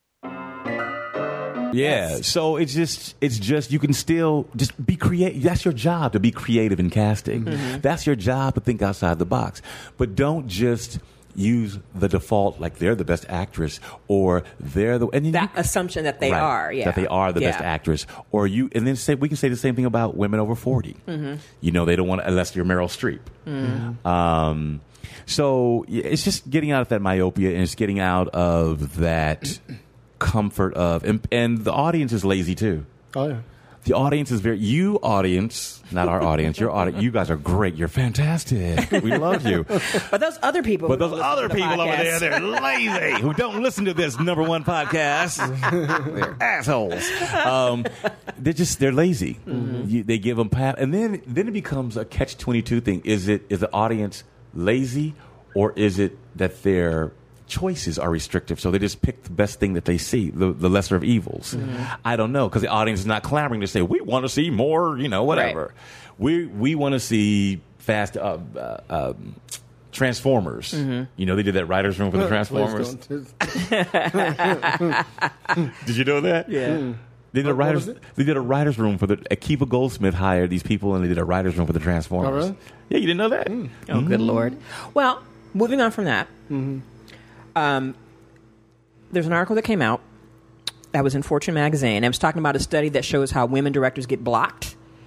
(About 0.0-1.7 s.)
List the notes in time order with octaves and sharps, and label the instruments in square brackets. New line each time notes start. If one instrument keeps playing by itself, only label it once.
[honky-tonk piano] F#2 C3
A#2 C#4 F4 D5 B6
D5 D#6 F6 F#6
G1 D3 C5 D#5
B3 D#5